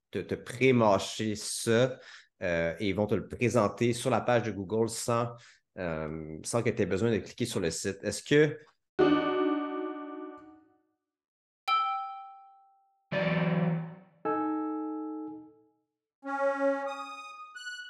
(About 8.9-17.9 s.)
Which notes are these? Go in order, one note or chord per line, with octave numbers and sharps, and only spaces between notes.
D4 D#4 F#4
G5 E6 G7
E3 F#3 D5
D#4 A4 G#5 E6
C#4
D#6
F#6